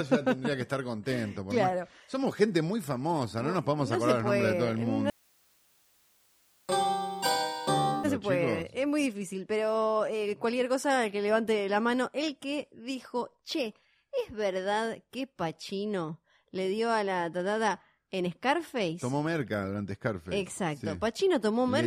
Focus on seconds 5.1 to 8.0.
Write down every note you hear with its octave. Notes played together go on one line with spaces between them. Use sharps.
F#3 G4
D#4 B4 F#5 G5 A#5
D2 G4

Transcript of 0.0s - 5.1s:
ya tendría que estar contento. Claro. Somos gente muy famosa, no nos podemos No acordar el nombre de todo el mundo.